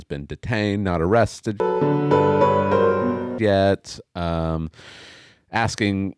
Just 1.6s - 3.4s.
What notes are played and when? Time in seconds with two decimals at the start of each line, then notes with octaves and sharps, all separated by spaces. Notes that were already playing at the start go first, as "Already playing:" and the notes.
Already playing: F#3 A4 B4
1.81 D3
2.11 G2 A4 B4
2.40 G2 B4 C#5
2.71 F#3 A#4 C5
3.01 B2